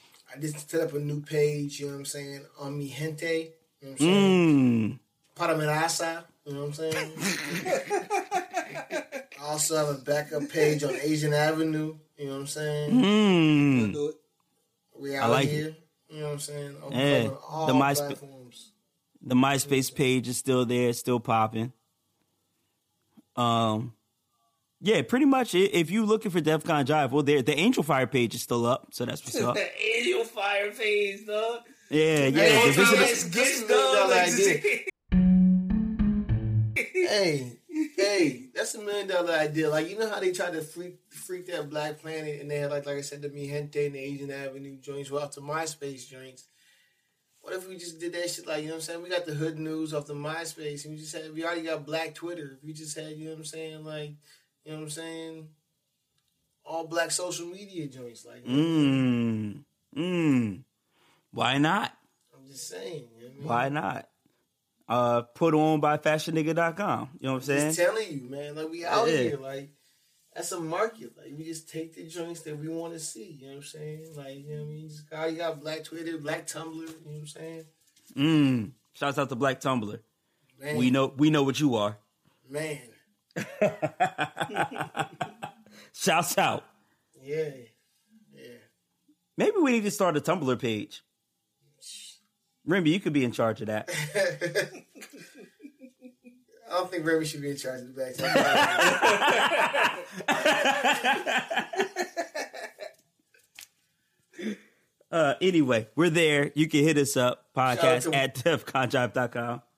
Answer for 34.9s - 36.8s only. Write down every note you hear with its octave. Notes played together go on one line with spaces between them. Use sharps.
F#3
A3
G#3
A2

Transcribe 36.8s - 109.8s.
hey, hey, that's a million dollar idea. Like you know how they tried to freak freak that Black Planet, and they had like like I said, the Mi Gente and the Asian Avenue joints, well, off the MySpace joints. What if we just did that shit like you know what I'm saying? We got the hood news off the MySpace, and we just had we already got Black Twitter. If we just had you know what I'm saying, like you know what I'm saying, all Black social media joints. Like mmm, mmm. Why not? I'm just saying, you know what I mean? Why not? Uh, put on by fashionnigga.com. You know what I'm saying? Just telling you, man. Like we out Yeah. here, like that's a market. Like we just take the joints that we want to see. You know what I'm saying? Like you know what I mean. Just oh, you got Black Twitter, Black Tumblr. You know what I'm saying? Mmm. Shouts out to Black Tumblr. Man, We know we know what you are. man. Shouts out. Yeah, yeah. Maybe we need to start a Tumblr page. Remember, you could be in charge of that. I don't think Remy should be in charge of the Tumblr. Uh, anyway, we're there. You can hit us up, Shout podcast to- at defconjive.com.